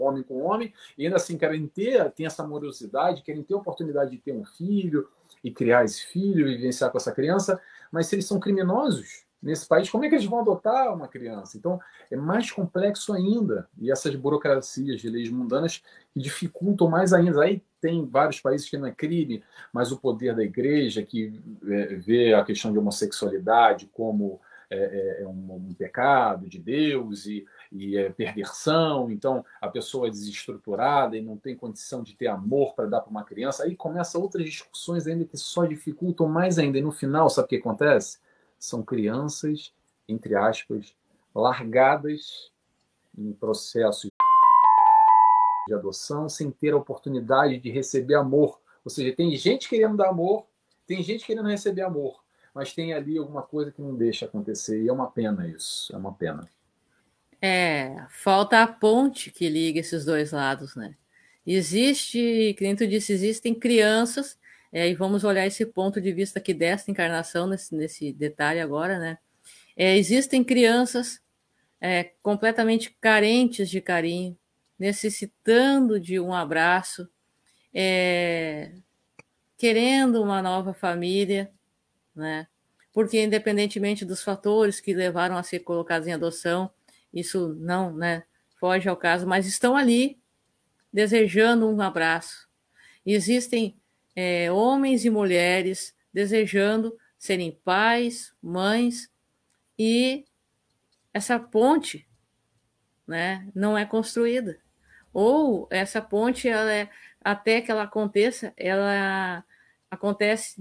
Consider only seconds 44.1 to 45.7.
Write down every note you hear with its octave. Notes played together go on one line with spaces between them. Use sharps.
C6
B5
A5
G#5
A5
B5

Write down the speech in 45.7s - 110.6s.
de adoção sem ter a oportunidade de receber amor. Ou seja, tem gente querendo dar amor, tem gente querendo receber amor, mas tem ali alguma coisa que não deixa acontecer e é uma pena isso, é uma pena. É, falta a ponte que liga esses dois lados, né? Existe, que nem tu disse, existem crianças, é, e vamos olhar esse ponto de vista aqui desta encarnação, nesse, nesse detalhe agora, né? É, existem crianças é, completamente carentes de carinho, necessitando de um abraço, é, querendo uma nova família, né? Porque independentemente dos fatores que levaram a ser colocados em adoção, isso não, né, foge ao caso, mas estão ali desejando um abraço. existem é, homens e mulheres desejando serem pais, mães e essa ponte né, não é construída. Ou essa ponte, ela é, até que ela aconteça, ela acontece